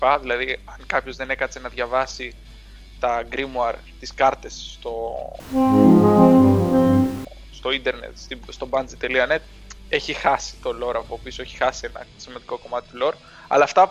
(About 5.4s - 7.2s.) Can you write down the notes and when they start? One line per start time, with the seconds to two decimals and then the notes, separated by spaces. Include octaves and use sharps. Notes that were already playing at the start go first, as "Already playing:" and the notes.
5.50 C4
5.67 G#2
5.84 F3
6.00 G#3
6.17 C4
6.34 G2
6.51 F3
6.68 C4
6.85 G2